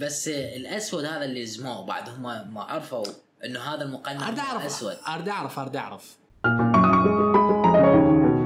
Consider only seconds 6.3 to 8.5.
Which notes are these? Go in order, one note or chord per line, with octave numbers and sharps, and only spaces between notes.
A#2 F6
A#2
F#2 C#6
D#6
F#2 C#6
G#3
G#3
G#3 B5
G#3
F2 A#5
D#5
C#3 C#5
D#2
D#3
B2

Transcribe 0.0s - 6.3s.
بس الأسود هذا اللي زموه بعد هم ما عرفوا إنه هذا المقنع ارد أعرف اسود ارد أعرف ارد أعرف.